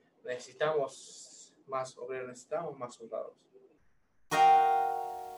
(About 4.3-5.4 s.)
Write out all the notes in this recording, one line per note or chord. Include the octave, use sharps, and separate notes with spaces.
F#4 A#4 D#5 F5 G5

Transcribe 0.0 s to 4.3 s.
necesitamos más obreros, necesitamos más soldados.